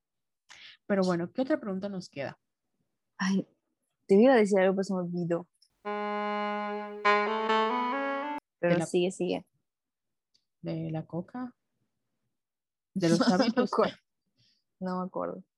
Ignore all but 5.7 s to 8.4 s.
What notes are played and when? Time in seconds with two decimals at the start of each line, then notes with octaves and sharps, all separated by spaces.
5.86 G#3
7.05 G#3
7.27 A3
7.49 A3
7.70 B3
7.93 C#4
8.23 D4